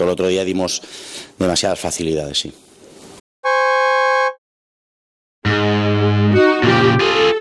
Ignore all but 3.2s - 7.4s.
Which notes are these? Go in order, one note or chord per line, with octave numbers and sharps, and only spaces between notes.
C5 G#5 C#6
G#2 G#3
D#4 F#4
A#2 C#3 F3 G4
F4 G#4 A4